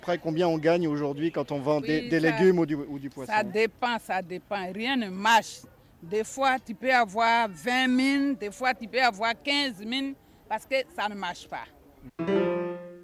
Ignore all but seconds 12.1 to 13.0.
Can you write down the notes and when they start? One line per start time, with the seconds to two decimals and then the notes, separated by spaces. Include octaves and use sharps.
12.19 E3
12.27 G3
12.36 F3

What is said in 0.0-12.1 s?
près combien on gagne aujourd'hui quand on vend des, légumes ou du, ou du, poisson? Ça dépend, ça dépend. Rien ne marche. Des fois, tu peux avoir 20 000, des fois, tu peux avoir 15 000, parce que ça ne marche pas.